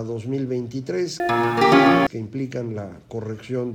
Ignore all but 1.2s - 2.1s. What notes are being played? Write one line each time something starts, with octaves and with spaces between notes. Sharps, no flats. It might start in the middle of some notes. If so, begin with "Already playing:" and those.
Already playing: F4
A#2
A#2
A#3 G4
F3 C#4 F4
A#2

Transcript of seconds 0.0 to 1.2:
2023